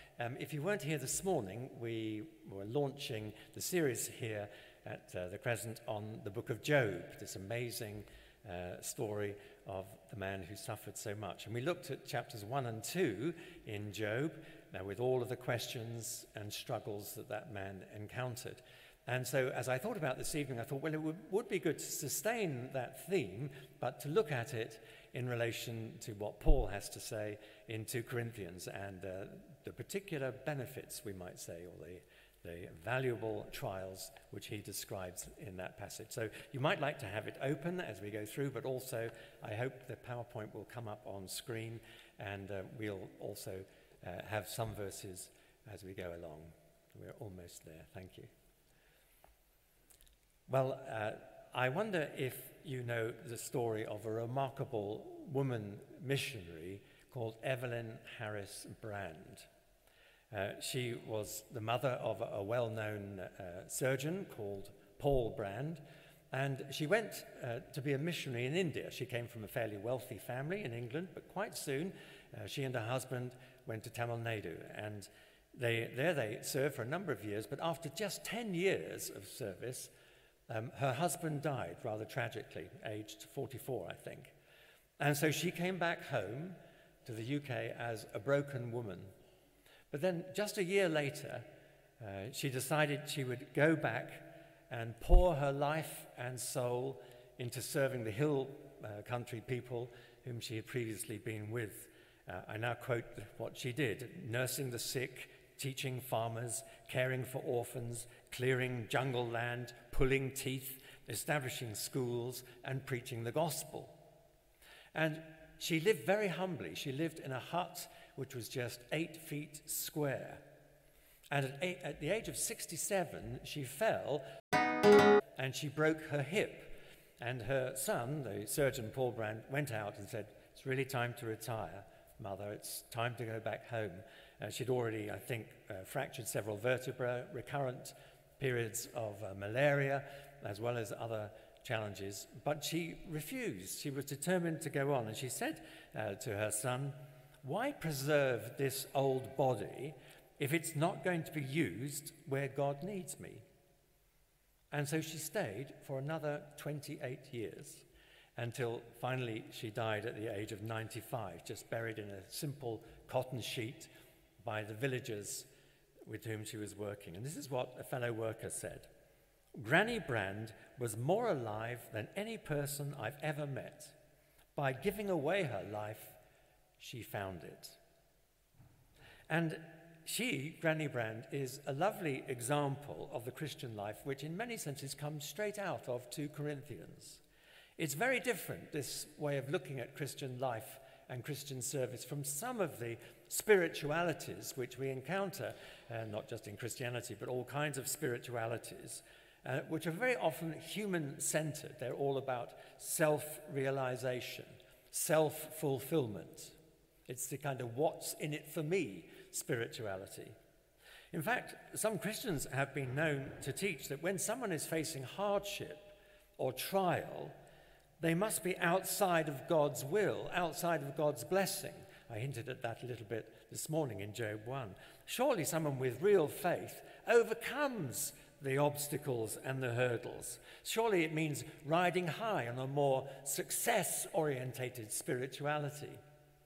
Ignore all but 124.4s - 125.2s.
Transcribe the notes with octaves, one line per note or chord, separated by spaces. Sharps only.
B3 D#4
G#3 B3
C#4
G#3 B3